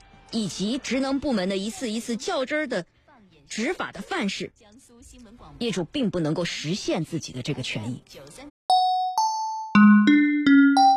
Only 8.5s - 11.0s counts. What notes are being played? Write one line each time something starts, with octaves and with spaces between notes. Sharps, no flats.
F#5
A5
G#3
D4
C#4
G5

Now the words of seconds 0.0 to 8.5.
以及职能部门的一次一次较真儿的执法的范式，业主并不能够实现自己的这个权益。